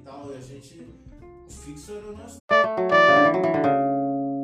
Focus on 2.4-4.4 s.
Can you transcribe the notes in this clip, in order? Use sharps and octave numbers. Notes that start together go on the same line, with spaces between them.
A3 D5
A3
F#3
E3 D5
C#3
D3
E3
F#3
E3
D3
C#3